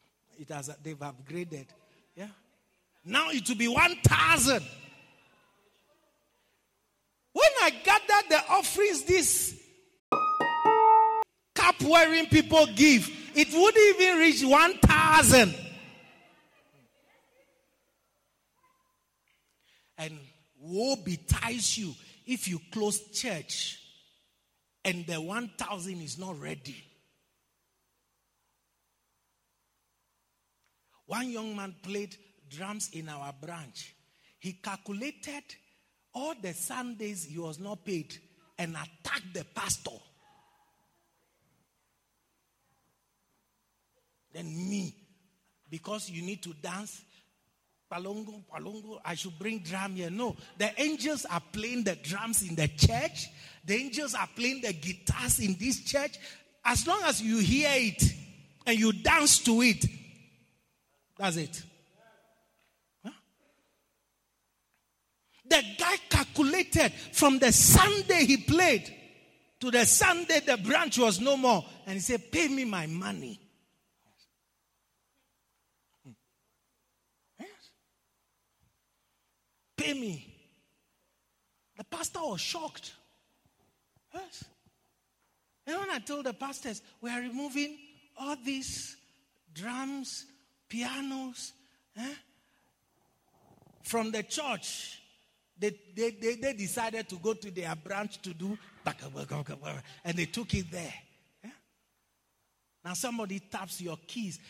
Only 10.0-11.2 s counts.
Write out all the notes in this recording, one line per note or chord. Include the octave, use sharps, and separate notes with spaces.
D#6
A#5
A4